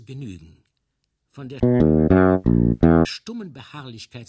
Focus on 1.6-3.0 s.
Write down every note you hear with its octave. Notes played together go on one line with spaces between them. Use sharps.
B2
D#2
F#2
A#1
E2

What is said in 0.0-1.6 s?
genügen. Von der